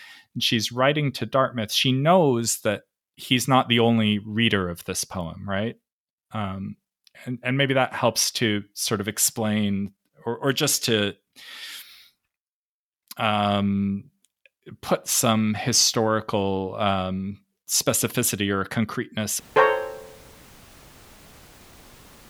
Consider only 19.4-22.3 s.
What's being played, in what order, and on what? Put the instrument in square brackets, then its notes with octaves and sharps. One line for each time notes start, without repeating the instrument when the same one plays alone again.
[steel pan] A4 C5 C#5 G5 A#5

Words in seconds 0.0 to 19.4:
And she's writing to Dartmouth. She knows that he's not the only reader of this poem, right? Um, and, and maybe that helps to sort of explain or, or just to um, put some historical um, specificity or concreteness